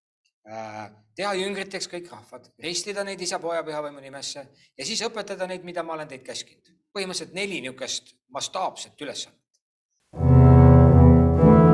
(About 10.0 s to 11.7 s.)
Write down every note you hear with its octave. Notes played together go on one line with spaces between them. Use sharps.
E2 C3
E2
D2 E3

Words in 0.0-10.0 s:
Äh, teha jüngriteks kõik rahvad, ristida neid isa, poja, pühavõimu nimesse ja siis õpetada neid, mida ma olen teid käskinud. põhimõtteliselt neli niisugust mastaapset ülesannet.